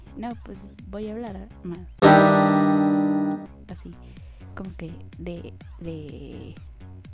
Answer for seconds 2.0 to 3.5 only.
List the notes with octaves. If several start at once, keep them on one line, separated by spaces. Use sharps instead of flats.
G2 D#3 D4 E4 G4